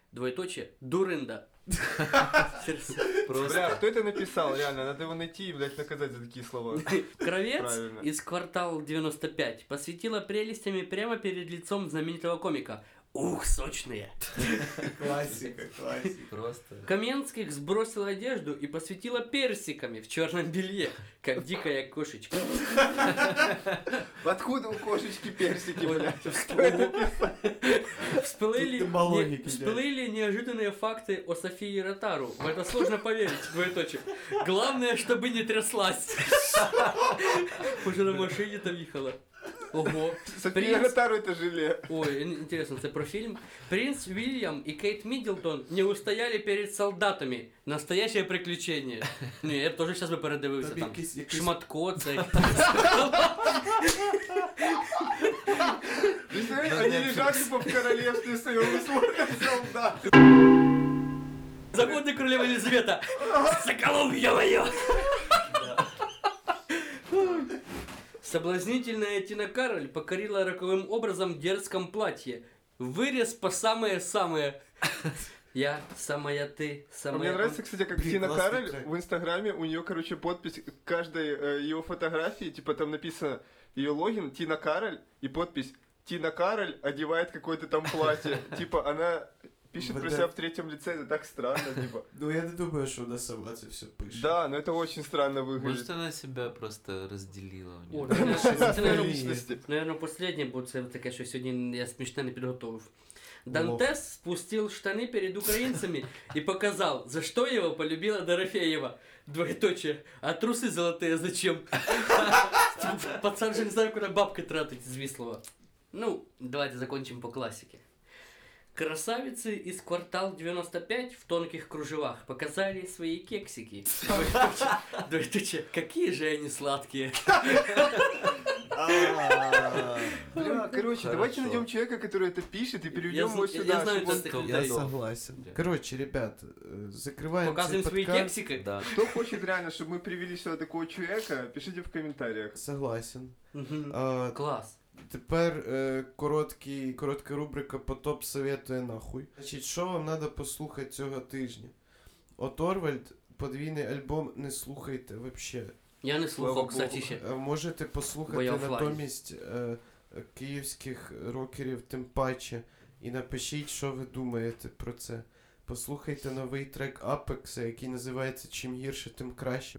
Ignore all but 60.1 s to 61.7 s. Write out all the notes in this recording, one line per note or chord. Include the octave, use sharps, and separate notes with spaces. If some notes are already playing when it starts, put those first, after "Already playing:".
D3 C4 D4 E4 G4